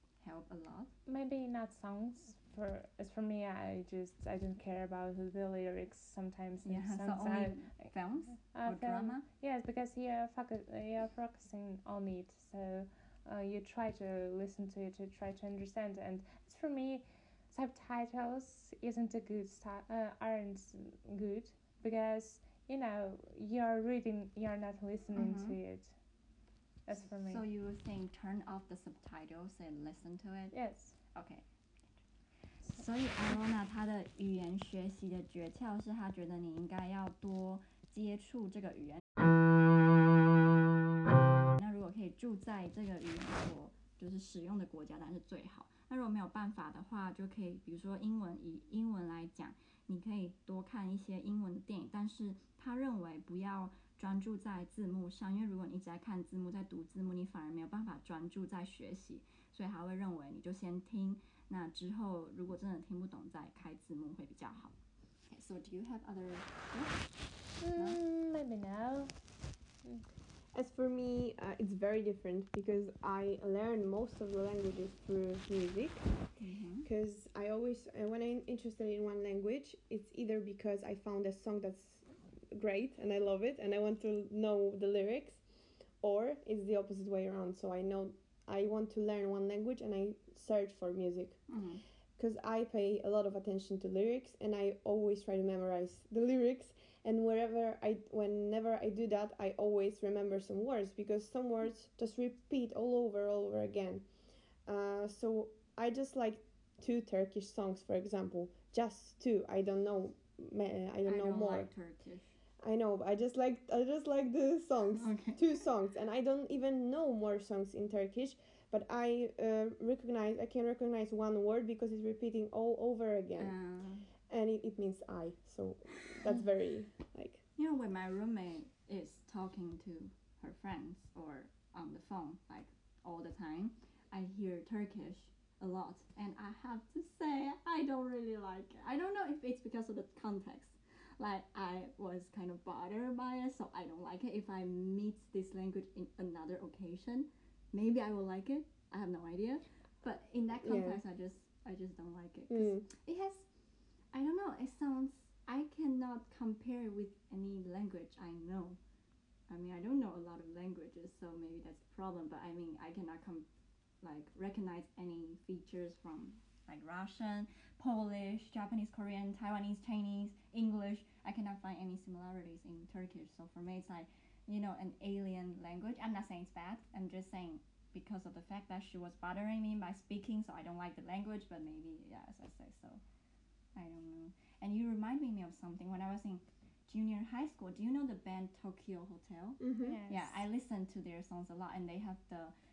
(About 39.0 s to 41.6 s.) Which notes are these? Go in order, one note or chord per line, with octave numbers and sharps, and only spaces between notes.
E3
C3